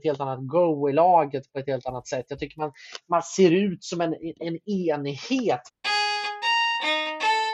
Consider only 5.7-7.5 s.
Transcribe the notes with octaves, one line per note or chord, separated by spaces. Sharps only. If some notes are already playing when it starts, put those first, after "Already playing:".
G#4
A#5
D#4
A4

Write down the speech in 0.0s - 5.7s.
ett helt annat go i laget på ett helt annat sätt. Jag tycker man, man ser ut som en, en enhet